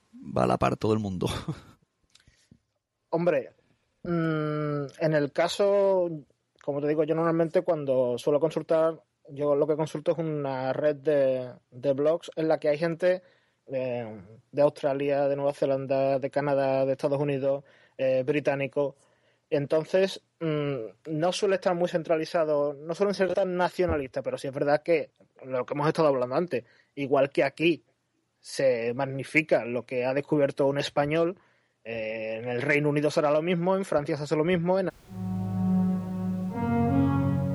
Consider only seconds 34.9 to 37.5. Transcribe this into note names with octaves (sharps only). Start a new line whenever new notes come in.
G#1 G#2 F#3
G#1 F#2 C#3 A#3
C#4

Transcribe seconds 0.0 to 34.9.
va a la par todo el mundo? Hombre, mm, en el caso, como te digo, yo normalmente cuando suelo consultar, yo lo que consulto es una red de, de blogs en la que hay gente eh, de Australia, de Nueva Zelanda, de Canadá, de Estados Unidos, eh, británico. Entonces, mm, no suele estar muy centralizado, no suelen ser tan nacionalistas, pero sí es verdad que lo que hemos estado hablando antes, igual que aquí se magnifica lo que ha descubierto un español, eh, en el Reino Unido será lo mismo, en Francia se hace lo mismo, en